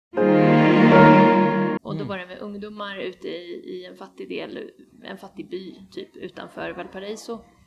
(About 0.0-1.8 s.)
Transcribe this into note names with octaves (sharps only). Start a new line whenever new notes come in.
D#3 G3 A#3 F4 G#4 C5
A#4 C#5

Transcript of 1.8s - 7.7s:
Och då var det med ungdomar ute i, i en fattig del, en fattig by typ utanför Valparaiso.